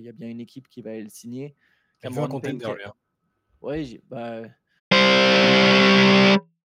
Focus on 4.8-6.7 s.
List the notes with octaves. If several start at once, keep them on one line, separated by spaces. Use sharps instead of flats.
G3 C5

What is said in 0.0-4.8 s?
Il y a bien une équipe qui va le signer. Cameron Payne. Hein. Oui, bah.